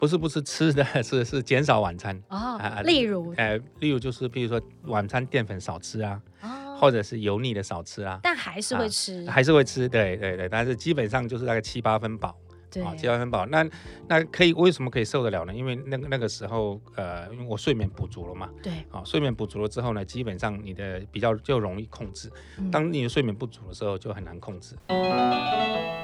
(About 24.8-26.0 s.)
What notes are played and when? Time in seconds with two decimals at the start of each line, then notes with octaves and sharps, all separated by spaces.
24.90 F#3 B5
25.03 G#5
25.11 B2
25.18 F#5
25.31 D4 G#5
25.46 F#5
25.52 A3
25.60 E5
25.74 E3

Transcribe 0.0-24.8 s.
不是不是吃的，是是减少晚餐。啊、啊例如呃，例如就是比如说晚餐淀粉少吃啊，啊，或者是油腻的少吃啊，但还是会吃。还是会吃，对对对，但是基本上就是大概七八分饱对，啊，肌劳很饱。那那可以为什么可以受得了呢？因为那个那个时候，呃，因为我睡眠补足了嘛。对。啊，睡眠补足了之后呢，基本上你的比较就容易控制。当你的睡眠不足的时候，就很难控制。